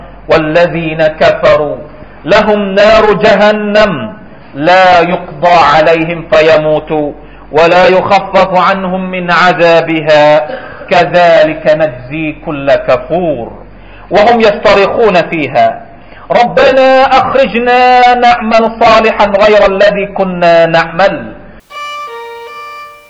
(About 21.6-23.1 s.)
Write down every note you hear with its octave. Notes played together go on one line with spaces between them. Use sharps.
D5
A#4
D5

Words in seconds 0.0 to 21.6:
والذين كفروا لهم نار جهنم لا يقضى عليهم فيموتوا ولا يخفف عنهم من عذابها كذلك نجزي كل كفور وهم يصطرخون فيها ربنا أخرجنا نعمل صالحا غير الذي كنا نعمل